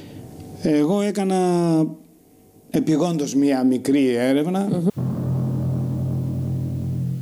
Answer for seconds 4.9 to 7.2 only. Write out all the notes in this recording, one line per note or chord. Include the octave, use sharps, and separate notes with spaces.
F#1 C3 F3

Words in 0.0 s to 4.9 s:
Εγώ έκανα επιγόντως μία μικρή